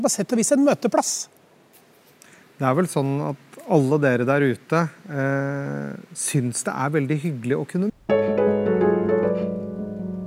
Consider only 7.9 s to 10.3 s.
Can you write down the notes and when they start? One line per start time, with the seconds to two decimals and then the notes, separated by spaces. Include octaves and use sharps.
8.09 G#2 A4 C#5
8.28 G#2
8.37 G#4 B4
8.47 G#2
8.66 F#3 F#4 A4
8.81 F4 G#4
8.85 G#2
9.05 G#2 A4 C#5
9.23 F#3 B4 D5
9.42 G#2
9.61 F#3
9.79 G#2
9.99 F#3